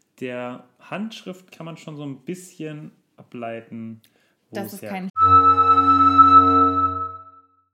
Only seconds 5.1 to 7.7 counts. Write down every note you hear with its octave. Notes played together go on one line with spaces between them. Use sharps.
F#2 E6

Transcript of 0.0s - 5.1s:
der Handschrift kann man schon so ein bisschen ableiten, wo Dass es es kein.